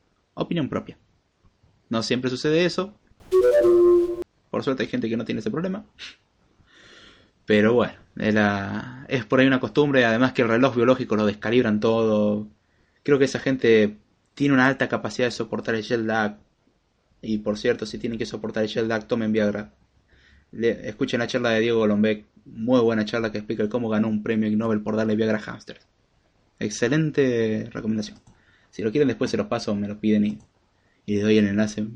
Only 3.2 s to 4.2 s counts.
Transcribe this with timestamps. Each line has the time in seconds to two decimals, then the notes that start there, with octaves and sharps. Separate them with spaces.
3.32 F#4
3.42 B4
3.52 D5
3.62 F4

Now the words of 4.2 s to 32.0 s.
Por suerte hay gente que no tiene ese problema. Pero bueno, es, por ahí una costumbre. Además que el reloj biológico lo descalibran todo. Creo que esa gente tiene una alta capacidad de soportar el jet lag. Y por cierto, si tienen que soportar el jet lag, tomen Viagra. escuchen la charla de Diego Golombek muy buena charla que explica cómo ganó un premio Nobel por darle Viagra a hamster. Excelente recomendación. Si lo quieren después se los paso, me lo piden y, y les doy el enlace.